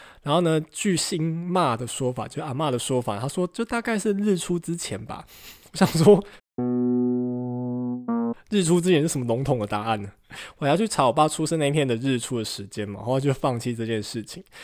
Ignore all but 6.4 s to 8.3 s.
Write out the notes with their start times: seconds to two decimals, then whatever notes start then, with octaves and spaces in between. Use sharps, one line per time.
6.58 B2
8.08 A#2